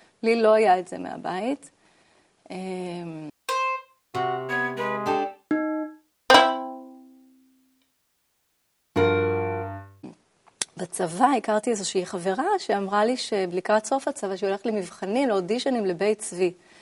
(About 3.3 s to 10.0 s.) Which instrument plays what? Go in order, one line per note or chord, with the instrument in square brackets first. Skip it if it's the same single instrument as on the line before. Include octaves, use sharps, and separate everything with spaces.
[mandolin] C5
[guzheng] C3 [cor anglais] F#4
[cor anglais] B3 [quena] G#6
[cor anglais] G#3 [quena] B4
[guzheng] D4 G4 [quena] A4
[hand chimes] D#4
[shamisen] C4 E4
[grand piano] G2 [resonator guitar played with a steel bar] F3 F#4 A#4